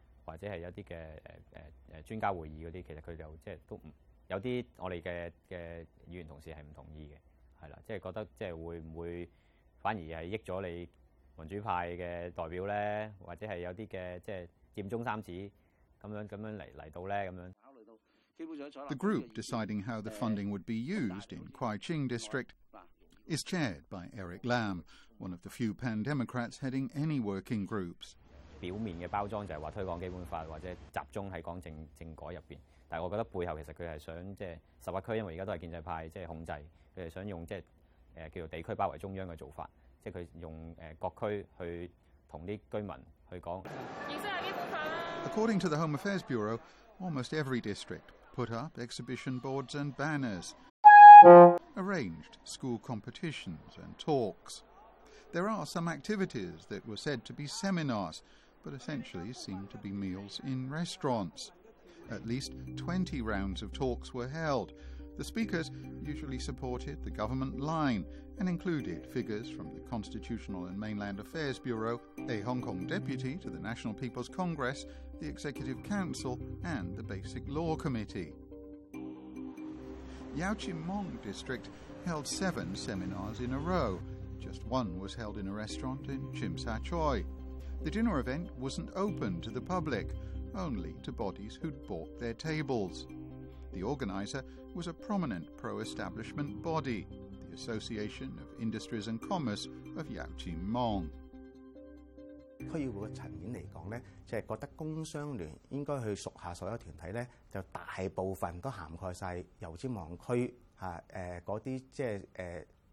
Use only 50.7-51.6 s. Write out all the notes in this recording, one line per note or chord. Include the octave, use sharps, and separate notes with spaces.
G#5
F3